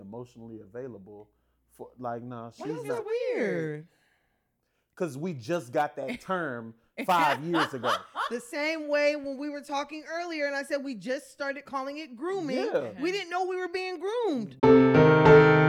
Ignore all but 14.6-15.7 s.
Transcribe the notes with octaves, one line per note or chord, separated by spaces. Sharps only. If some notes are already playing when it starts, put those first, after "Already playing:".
C3 A4
D#3 A#4
D#3 A4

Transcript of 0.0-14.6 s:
emotionally available." For like, nah, she's Why is not. weird? Because we just got that term five years ago. The same way when we were talking earlier, and I said we just started calling it grooming. Yeah. We didn't know we were being groomed.